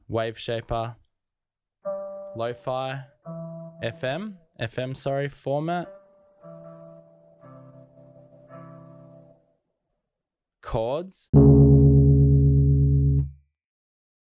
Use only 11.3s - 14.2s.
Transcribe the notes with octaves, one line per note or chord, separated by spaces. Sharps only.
D2 C#3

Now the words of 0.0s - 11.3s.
Wave Shaper, Lo-Fi, FM, FM, sorry, formant. chords.